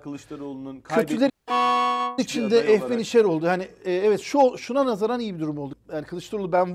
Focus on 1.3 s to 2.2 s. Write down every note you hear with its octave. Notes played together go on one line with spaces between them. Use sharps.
B3 C#6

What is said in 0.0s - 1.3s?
Kılıçdaroğlu'nun Kötüler